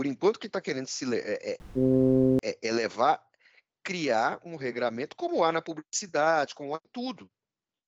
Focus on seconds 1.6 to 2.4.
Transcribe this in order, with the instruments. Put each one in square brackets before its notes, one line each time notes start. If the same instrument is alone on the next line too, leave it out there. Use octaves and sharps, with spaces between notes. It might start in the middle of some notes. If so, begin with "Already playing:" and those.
[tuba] C3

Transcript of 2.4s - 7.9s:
é, é, levar, criar um regramento como há na publicidade, como há tudo.